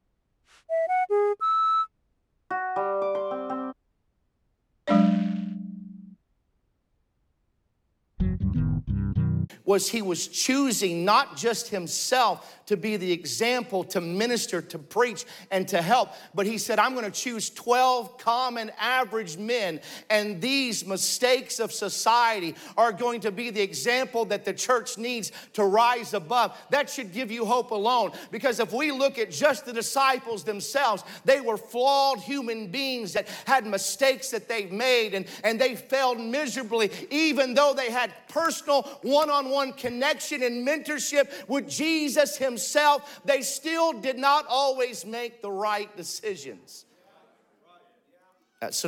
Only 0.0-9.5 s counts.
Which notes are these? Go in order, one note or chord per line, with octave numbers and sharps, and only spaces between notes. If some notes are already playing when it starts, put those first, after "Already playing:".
E5
F#5
G#4
E6
F#4
G3
D6
C6
C4
C4
F#3 G#3 D4 D5
F#1 E2 F#3
D2 G2 F#3 G3
F#1 A2 D#3 B3
C2 G2
F#2 B2 D#3 F#3